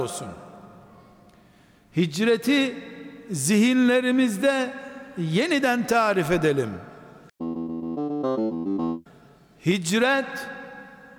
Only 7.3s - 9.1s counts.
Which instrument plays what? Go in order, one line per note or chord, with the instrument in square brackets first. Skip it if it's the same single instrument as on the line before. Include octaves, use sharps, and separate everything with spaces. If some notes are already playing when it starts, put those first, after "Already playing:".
[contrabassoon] E2
E2
E2
E2
D3
D3
C3
A2
E2
G2
E2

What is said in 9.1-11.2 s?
Hicret